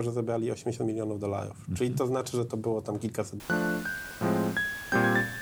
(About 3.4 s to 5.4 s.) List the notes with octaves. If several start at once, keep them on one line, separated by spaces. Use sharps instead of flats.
F3 A3 D4 F#6
G6
A2 F3 G#3 C4
G#6
A#2 G3 C4 G6
G#6
A6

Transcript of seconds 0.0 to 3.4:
że zebrali 80 milionów dolarów. Mhm. Czyli to znaczy, że to było tam kilkaset